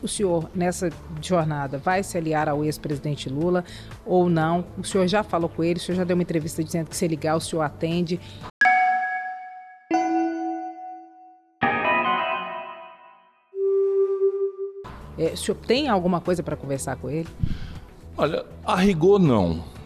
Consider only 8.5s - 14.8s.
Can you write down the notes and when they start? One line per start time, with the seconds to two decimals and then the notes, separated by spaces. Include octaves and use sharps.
8.61 F#5 G#6
9.91 E4 F#5
11.63 A#3 C4 D#4 G4 G#4
11.84 F4 D#5 E5 B5
12.04 F#3 F#5 C6
12.18 D#5 E5 G5 B5
13.54 G4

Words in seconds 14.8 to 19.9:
É, o senhor tem alguma coisa para conversar com ele? Olha, a rigor não.